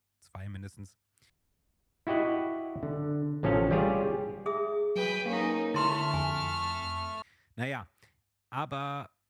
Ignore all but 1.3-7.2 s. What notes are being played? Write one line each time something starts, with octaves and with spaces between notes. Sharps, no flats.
E4 F#4 G4 D#5 F#5
D3
A1 F3 C#4 A4 F5
G3 F4 G4 G#4 C#5
G#4 E5 D#6
F#3 B4 G5
A#3 C#4 D#4 A#4 F5
D3 A3 E4 C6 F6
F2 G#5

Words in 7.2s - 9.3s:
Naja, aber